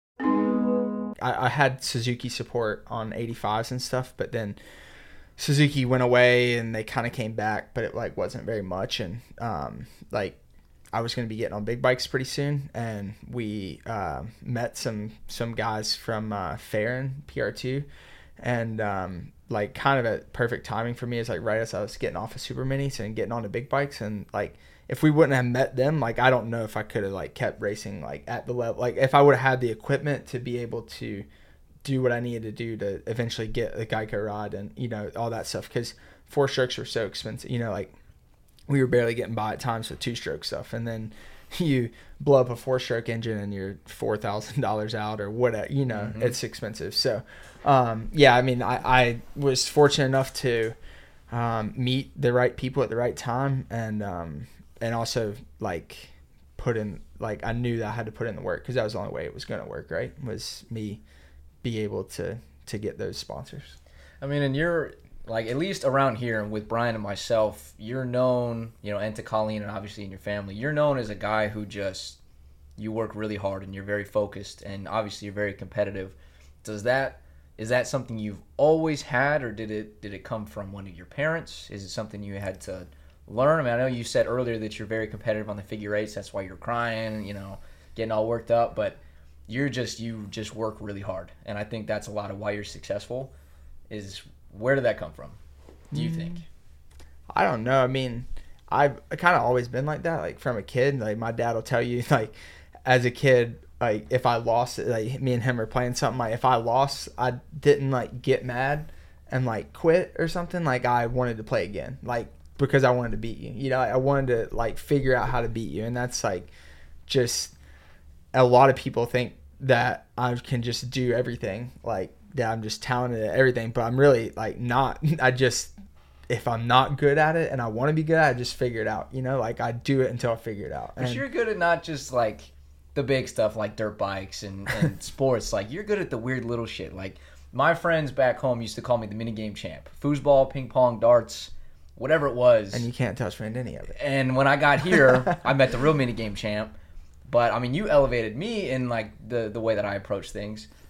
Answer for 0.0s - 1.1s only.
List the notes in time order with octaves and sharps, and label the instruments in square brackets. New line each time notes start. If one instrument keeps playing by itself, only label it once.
[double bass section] G#3 B3 [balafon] C4 D#4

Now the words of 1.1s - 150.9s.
I, I had Suzuki support on 85s and stuff, but then Suzuki went away and they kind of came back, but it like wasn't very much, and um like I was going to be getting on big bikes pretty soon, and we uh, met some some guys from uh, Farron PR2, and um, like kind of at perfect timing for me is like right as I was getting off of super minis and getting onto big bikes, and like if we wouldn't have met them, like I don't know if I could have like kept racing like at the level, like if I would have had the equipment to be able to do what I needed to do to eventually get a Geico rod and you know all that stuff because four strokes were so expensive, you know like we were barely getting by at times with two stroke stuff. And then you blow up a four stroke engine and you're four thousand dollars out or whatever you know Mhm. it's expensive. So um, yeah i mean I, I was fortunate enough to um, meet the right people at the right time and um, and also like put in like i knew that i had to put in the work because that was the only way it was going to work right? Was me be able to to get those sponsors. I mean, and you're like at least around here with Brian and myself, you're known, you know, and to Colleen and obviously in your family, you're known as a guy who just you work really hard and you're very focused and obviously you're very competitive. Does that is that something you've always had or did it did it come from one of your parents? Is it something you had to learn? I mean, I know you said earlier that you're very competitive on the figure eights, that's why you're crying, you know, getting all worked up, but you're just you just work really hard. And I think that's a lot of why you're successful is where did that come from? Do you mm. think? I don't know. I mean, I've kind of always been like that. Like from a kid, like my dad will tell you, like as a kid, like if I lost, like me and him are playing something. Like if I lost, I didn't like get mad. and like quit or something, like I wanted to play again, like because I wanted to beat you. You know, I wanted to like figure out how to beat you, and that's like just a lot of people think that I can just do everything, like that I'm just talented at everything, but I'm really like not. I just if I'm not good at it and I want to be good at it, I just figure it out. You know, like I do it until I figure it out. But And- you're good at not just like the big stuff like dirt bikes and, and sports. Like you're good at the weird little shit. Like my friends back home used to call me the minigame champ. Foosball, ping pong, darts, whatever it was. and you can't touch me in any of it. And when I got here, I met the real minigame champ. But I mean, you elevated me in like the the way that I approach things.